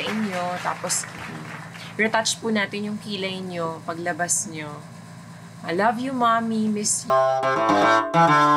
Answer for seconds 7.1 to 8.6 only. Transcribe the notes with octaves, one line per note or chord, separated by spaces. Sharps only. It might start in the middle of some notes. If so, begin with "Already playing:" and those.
Already playing: C3
C3
A2
G2
A2
E3
D3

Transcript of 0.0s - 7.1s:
inyo. Tapos, retouch po natin yung kilay nyo paglabas nyo. I love you, Mommy. Miss